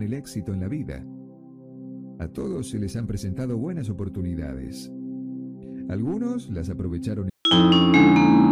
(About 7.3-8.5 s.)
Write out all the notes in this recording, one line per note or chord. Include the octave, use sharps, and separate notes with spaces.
E4
F2 D#4
C#4
D3 G#3
A#3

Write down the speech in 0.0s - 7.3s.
el éxito en la vida. A todos se les han presentado buenas oportunidades. Algunos las aprovecharon